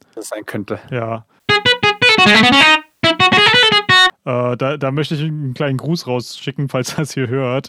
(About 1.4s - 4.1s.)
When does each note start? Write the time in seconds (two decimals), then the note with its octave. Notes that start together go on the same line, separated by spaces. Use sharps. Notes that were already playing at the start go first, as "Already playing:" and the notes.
1.50 G#4
1.66 B4
1.83 G#4
2.02 B4
2.09 A4
2.18 F#4
2.26 G#3
2.34 A3
2.43 B3
2.52 C#4
2.61 D#4
3.04 E4
3.20 F#4
3.33 F#4
3.38 G#4
3.46 A4
3.54 B4
3.63 A4
3.72 G#4
3.90 F#4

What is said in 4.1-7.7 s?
Äh, da, da möchte ich einen kleinen Gruß rausschicken, falls es hier hört.